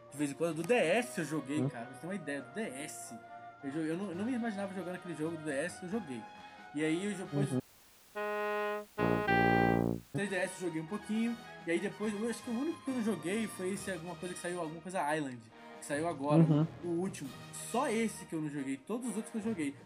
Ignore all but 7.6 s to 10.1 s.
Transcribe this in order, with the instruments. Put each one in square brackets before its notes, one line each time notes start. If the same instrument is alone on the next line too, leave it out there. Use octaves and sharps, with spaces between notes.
[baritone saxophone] G#3
[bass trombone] A#1 [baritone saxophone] G#3
[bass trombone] A#1 [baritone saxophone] G4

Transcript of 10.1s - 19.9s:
do 3DS eu joguei um pouquinho, e aí depois, eu acho que o único que eu não joguei foi esse, alguma coisa que saiu, alguma coisa Island, que saiu agora, Uhum. o último. Só esse que eu não joguei, todos os outros que eu joguei.